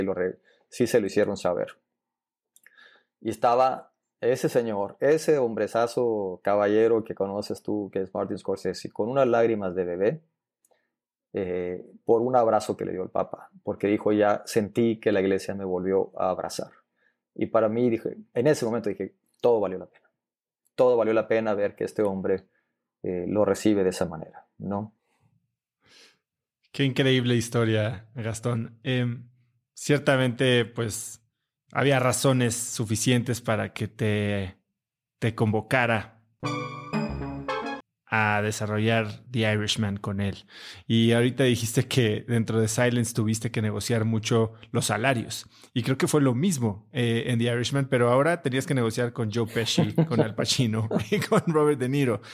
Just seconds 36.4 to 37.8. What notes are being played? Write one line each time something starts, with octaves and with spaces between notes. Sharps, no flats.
B2 D3 B4 C#6 D6 D7
D#3 G#3 A3 D4 D#4 D#7
C#2
C#3
G#4 A4 C5 G#5 C#6
A#3 C#4 G#5